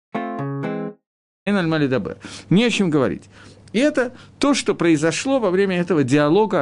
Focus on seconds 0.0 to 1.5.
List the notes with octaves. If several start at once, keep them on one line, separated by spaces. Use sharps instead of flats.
A3 C4 F4
C#3
E3 G#3 C4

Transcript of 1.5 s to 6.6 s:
эн аль Не о чем говорить. И это то, что произошло во время этого диалога,